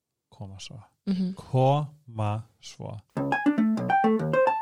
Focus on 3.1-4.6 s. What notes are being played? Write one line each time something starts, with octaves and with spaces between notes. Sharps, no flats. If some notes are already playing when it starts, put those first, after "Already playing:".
C#2
G#5
D4
A3
B1
G5
A3
D#2
C5
A5